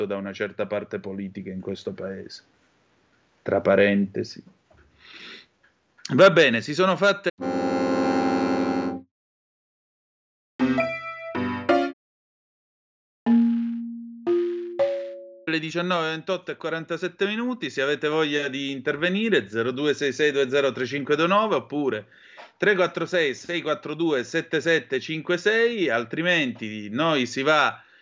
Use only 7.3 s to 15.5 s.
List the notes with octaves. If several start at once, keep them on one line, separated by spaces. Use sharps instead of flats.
F#2 A2 G3 C4
E2 C3
E5 D7
G2 B2
C#4 F4 D5 F5
A#3
F4
C#5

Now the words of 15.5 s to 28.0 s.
le 19.28 e 47 minuti, se avete voglia di intervenire 0266203529 oppure 346 642 7756, altrimenti noi si va